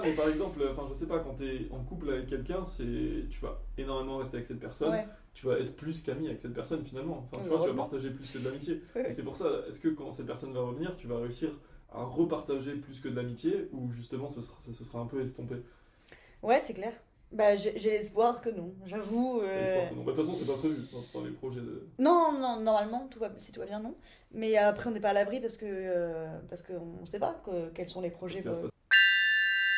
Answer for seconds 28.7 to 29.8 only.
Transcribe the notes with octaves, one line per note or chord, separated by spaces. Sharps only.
G6 A6 B6 F7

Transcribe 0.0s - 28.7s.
Mais par exemple, enfin, je sais pas, quand t'es en couple avec quelqu'un, c'est, tu vas énormément rester avec cette personne. Ouais. Tu vas être plus qu'ami avec cette personne finalement. Enfin, tu vois, tu vas partager plus que de l'amitié. Oui, Et c'est pour ça, est-ce que quand cette personne va revenir, tu vas réussir à repartager plus que de l'amitié ou justement ce sera, ce sera un peu estompé? Ouais, c'est clair. Bah, j'ai l'espoir que non, j'avoue. Euh, l'espoir que non. Bah, De toute façon, c'est pas prévu dans, dans les projets de. Non, non, normalement, tout va, si tout va bien, non. Mais après, on n'est pas à l'abri parce que euh, parce qu'on ne sait pas que, quels sont les projets.